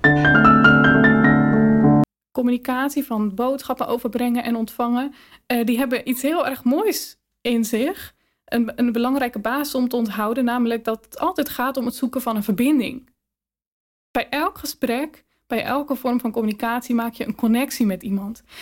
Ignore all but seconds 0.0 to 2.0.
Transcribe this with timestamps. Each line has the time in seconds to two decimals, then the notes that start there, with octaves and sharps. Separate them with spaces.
0.04 D3 A6
0.25 G6
0.33 A3 F6
0.45 E6
0.64 D3 F6
0.84 G6
0.94 A3
1.04 A6
1.24 D3 A#6
1.53 A3
1.84 D3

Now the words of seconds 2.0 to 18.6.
communicatie, van boodschappen overbrengen en ontvangen, uh, die hebben iets heel erg moois in zich. Een, een belangrijke basis om te onthouden, namelijk dat het altijd gaat om het zoeken van een verbinding. Bij elk gesprek, bij elke vorm van communicatie maak je een connectie met iemand.